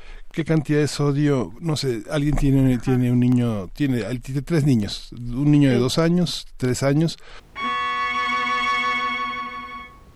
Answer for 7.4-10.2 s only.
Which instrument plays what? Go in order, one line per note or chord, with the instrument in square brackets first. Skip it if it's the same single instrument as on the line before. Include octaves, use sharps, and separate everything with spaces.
[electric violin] B3 C#6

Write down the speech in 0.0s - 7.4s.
qué cantidad de sodio, no sé, alguien tiene, tiene un niño, tiene, tiene tres niños, un niño de dos años, tres años,